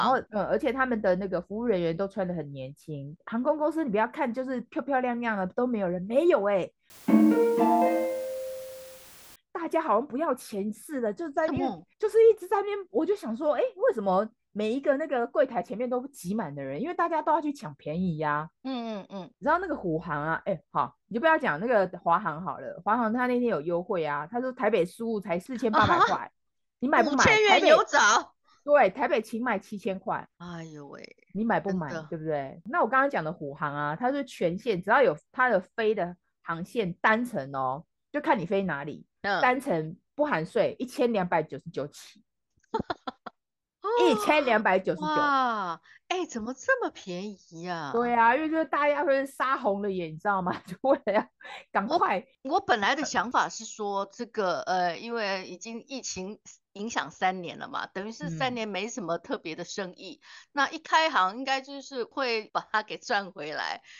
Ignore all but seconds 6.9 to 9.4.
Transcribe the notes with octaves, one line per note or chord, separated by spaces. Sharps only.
A3 D#4 C#5
A#4
A#3 E4 F5 A5
C5 D#5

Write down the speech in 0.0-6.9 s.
然后呃，而且他们的那个服务人员都穿的很年轻。航空公司你不要看就是漂漂亮亮的都没有人，没有哎、欸，